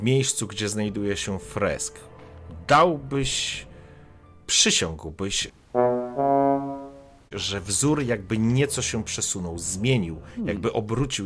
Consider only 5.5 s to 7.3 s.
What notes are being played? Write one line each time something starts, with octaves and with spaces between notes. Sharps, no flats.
B2
C#3